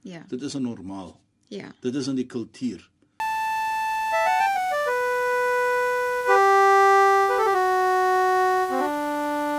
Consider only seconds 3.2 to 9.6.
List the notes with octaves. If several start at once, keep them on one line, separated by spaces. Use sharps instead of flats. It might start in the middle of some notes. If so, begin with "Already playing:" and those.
Already playing: A5
E5
F#5
G5
F#5
D5
B4
G4
B4
A4
G4
F#4
C4
D4